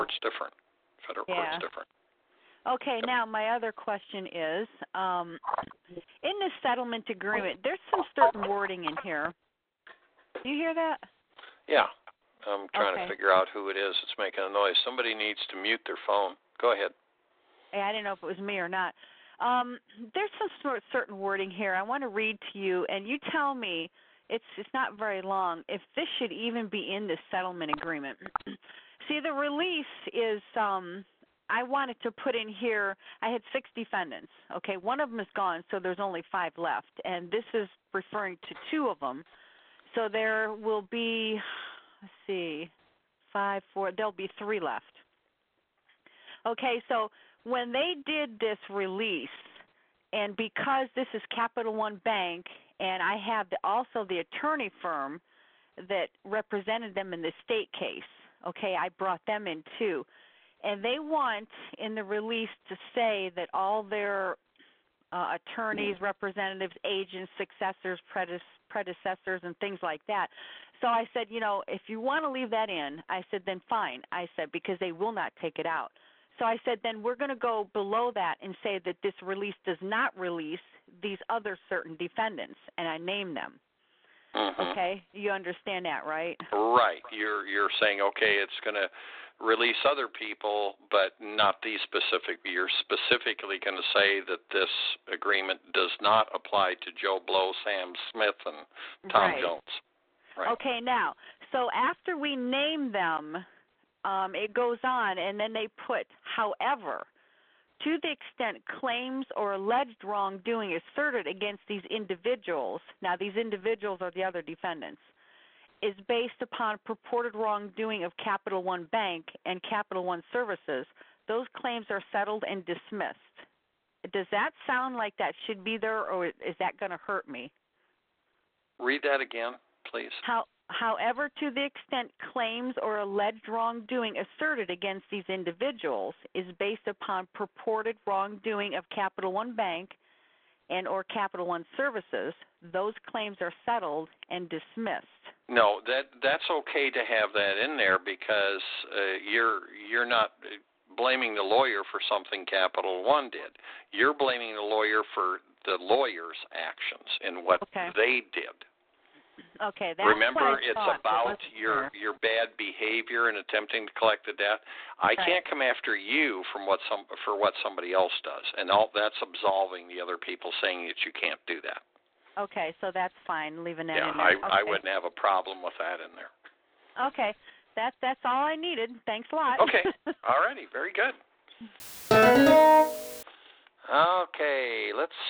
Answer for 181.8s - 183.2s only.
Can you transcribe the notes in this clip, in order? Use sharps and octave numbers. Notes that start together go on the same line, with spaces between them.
A3
B3
C#4
D#4